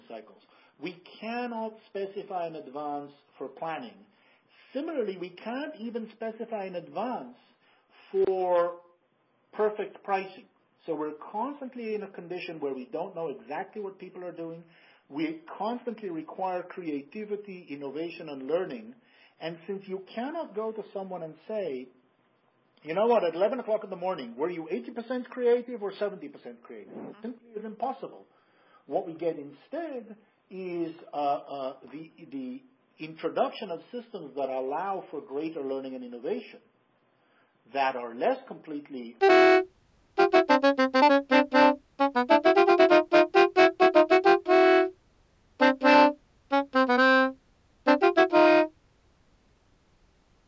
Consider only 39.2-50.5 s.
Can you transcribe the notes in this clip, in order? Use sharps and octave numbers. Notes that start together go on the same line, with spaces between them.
G4
E4 F#4
F4 G4
E4 F#4
C4 D4
C#4
C4
C4
D4
C#4
C4 D4
C4 D4
C#4
B3
D4 E4
E4 F#4
F4 G4
F4 G4
E4 F#4
D#4 F4
D#4 F4
F4 G4
E4 F#4
E4 F#4
D#4 F4
E4 F#4
F4 G4
E4 F#4
C4 D4
C4 D4
C#4
C4
B3
C4
C4 D4
F4 G4
E4 F#4
D#4 F4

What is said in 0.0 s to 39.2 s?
cycles. We cannot specify in advance for planning. Similarly, we can't even specify in advance for perfect pricing. So we're constantly in a condition where we don't know exactly what people are doing. We constantly require creativity, innovation, and learning. And since you cannot go to someone and say, you know what, at 11 o'clock in the morning, were you 80% creative or 70% creative? It simply is impossible. What we get instead is uh, uh, the, the introduction of systems that allow for greater learning and innovation that are less completely,